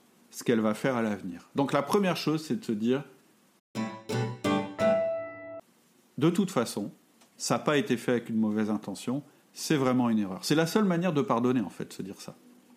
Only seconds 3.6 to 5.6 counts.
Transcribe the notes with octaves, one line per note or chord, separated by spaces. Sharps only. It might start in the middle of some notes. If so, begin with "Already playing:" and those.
A2 G3 E4 A4
B2 G3 D4 A4
G2 D3 A3 D4 G4
G2 E3 A3 D4 G4 E5